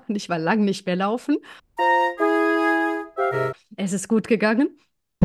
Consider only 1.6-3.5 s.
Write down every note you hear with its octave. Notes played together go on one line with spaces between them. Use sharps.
F4 C5 A#5
E4 G#4
G4 C5 E5 F5
G#2 C3 A#4 E5